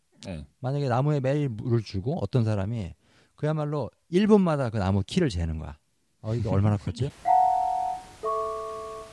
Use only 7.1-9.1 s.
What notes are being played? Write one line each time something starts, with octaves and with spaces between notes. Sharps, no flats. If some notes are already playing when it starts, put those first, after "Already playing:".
F5 F#5 A5 A#5
A4 E5 C#6 D6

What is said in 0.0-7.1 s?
네, 만약에 나무에 매일 물을 주고 어떤 사람이 그야말로 1분마다 그 나무 키를 재는 거야. 어, 이게 얼마나 컸지?